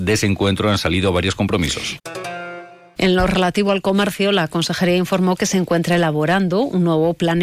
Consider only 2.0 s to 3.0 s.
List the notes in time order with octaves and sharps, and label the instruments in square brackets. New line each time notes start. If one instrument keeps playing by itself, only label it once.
[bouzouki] E3
F#3
F3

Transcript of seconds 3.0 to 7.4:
En lo relativo al comercio, la consejería informó que se encuentra elaborando un nuevo plan